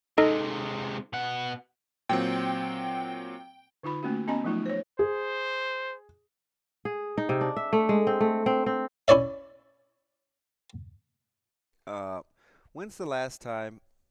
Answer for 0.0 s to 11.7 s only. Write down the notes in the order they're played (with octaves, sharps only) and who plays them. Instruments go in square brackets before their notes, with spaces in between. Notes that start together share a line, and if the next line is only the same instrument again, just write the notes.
[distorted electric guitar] C3 G#3 [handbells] D#4 A4 D#5
[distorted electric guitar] B2 F#5
[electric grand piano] A#2 F#3 C4 [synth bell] G5
[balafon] D3 D#4 F4 B5
A3 A#3 C#4 F#4
B3 C#4 D#5 G#5 A#5 C6
F3 F#3 A3 D#4 F4
C5 C#5
[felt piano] G#4 [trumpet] C5
[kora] G#4
D#4
C3
D4
E5
A3
G#3
C4
A3
C4
C4
[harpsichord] C#4 E4 C#5 D5 E5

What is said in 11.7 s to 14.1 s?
Uh, when's the last time